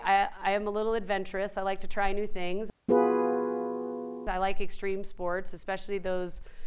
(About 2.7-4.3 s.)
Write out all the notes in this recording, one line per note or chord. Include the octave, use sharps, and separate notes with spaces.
B3 F4 F#4 G#4 B4